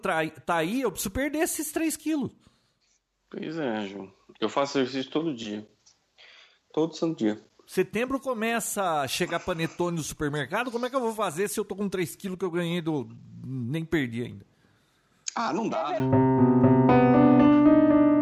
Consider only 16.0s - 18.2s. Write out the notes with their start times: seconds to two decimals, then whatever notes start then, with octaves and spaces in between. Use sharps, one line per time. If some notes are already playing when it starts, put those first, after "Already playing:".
Already playing: C3
16.12 C3
16.38 B2
16.63 C3
16.89 B3
17.14 D4
17.39 D4
17.66 D#4
17.90 D4